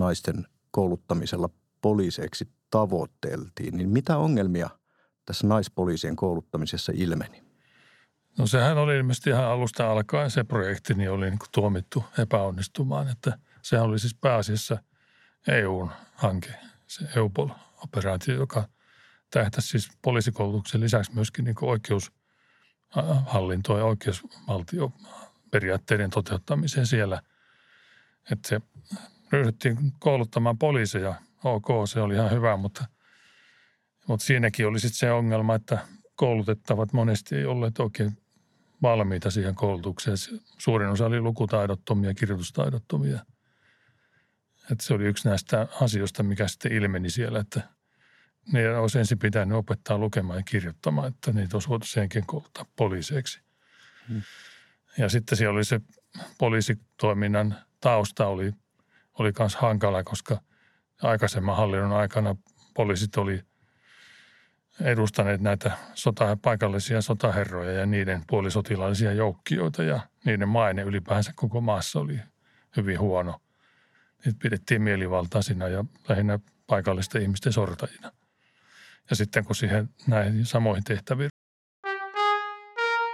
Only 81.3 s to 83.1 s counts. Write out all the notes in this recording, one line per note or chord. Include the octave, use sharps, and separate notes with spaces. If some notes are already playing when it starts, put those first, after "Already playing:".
G4
G#4
A#4